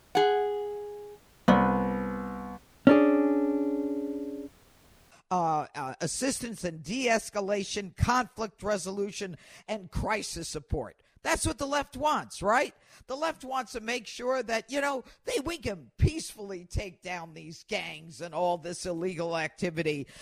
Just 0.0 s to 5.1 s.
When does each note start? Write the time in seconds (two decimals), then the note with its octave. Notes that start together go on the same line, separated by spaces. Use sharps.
0.15 G#4 F#5
1.48 C2 B3
2.87 C#4 D4 G#4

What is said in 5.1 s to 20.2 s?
uh, uh, assistance and de-escalation, conflict resolution, and crisis support. That's what the left wants, right? The left wants to make sure that, you know, they we can peacefully take down these gangs and all this illegal activity